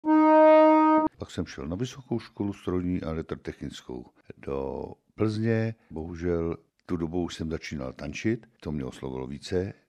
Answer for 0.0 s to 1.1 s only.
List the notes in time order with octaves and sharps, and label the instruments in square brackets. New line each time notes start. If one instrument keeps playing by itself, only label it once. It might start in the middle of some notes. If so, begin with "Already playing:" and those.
[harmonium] D#4